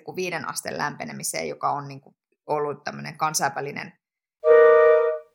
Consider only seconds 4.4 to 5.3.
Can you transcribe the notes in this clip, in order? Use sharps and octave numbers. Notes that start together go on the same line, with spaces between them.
A#4 B4 D#5 D6